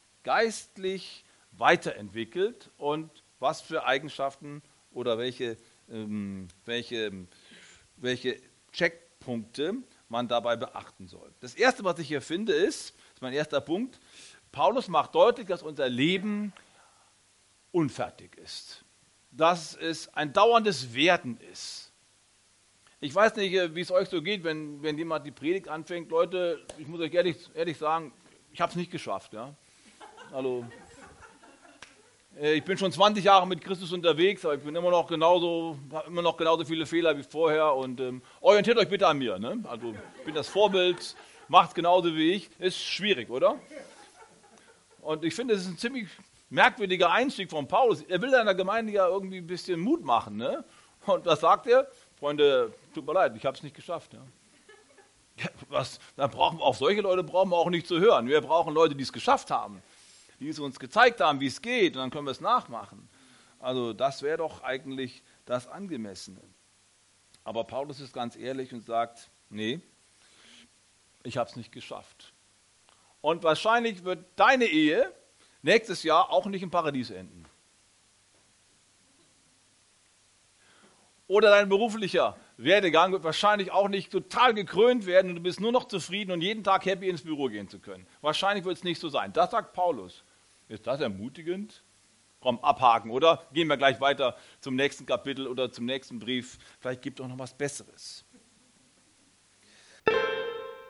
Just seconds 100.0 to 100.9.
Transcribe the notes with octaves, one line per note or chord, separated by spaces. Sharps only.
A4 A#4 C5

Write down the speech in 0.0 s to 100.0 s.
geistlich weiterentwickelt und was für Eigenschaften oder welche, ähm, welche, welche Checkpunkte man dabei beachten soll. Das erste, was ich hier finde, ist, das ist mein erster Punkt, Paulus macht deutlich, dass unser Leben unfertig ist. Dass es ein dauerndes Werden ist. Ich weiß nicht, äh, wie es euch so geht, wenn, wenn jemand die Predigt anfängt. Leute, ich muss euch ehrlich, ehrlich sagen, ich habe es nicht geschafft. Ja? Also, Äh, ich bin schon 20 Jahre mit Christus unterwegs, aber ich bin immer noch genauso, habe immer noch genauso viele Fehler wie vorher und ähm, orientiert euch bitte an mir. Ne? Also ich bin das Vorbild, macht genauso wie ich. Ist schwierig, oder? Und ich finde, es ist ein ziemlich merkwürdiger Einstieg von Paulus. Er will seiner Gemeinde ja irgendwie ein bisschen Mut machen. Ne? Und was sagt er? Freunde, tut mir leid, ich habe es nicht geschafft. Ja. Was, dann brauchen wir, auf solche Leute brauchen wir auch nicht zu hören. Wir brauchen Leute, die es geschafft haben, die es uns gezeigt haben, wie es geht, und dann können wir es nachmachen. Also das wäre doch eigentlich das Angemessene. Aber Paulus ist ganz ehrlich und sagt, nee, ich habe es nicht geschafft. Und wahrscheinlich wird deine Ehe nächstes Jahr auch nicht im Paradies enden. Oder dein beruflicher Werdegang wird wahrscheinlich auch nicht total gekrönt werden und du bist nur noch zufrieden und jeden Tag happy ins Büro gehen zu können. Wahrscheinlich wird es nicht so sein. Das sagt Paulus. Ist das ermutigend? Komm, abhaken, oder? Gehen wir gleich weiter zum nächsten Kapitel oder zum nächsten Brief. Vielleicht gibt es auch noch was Besseres.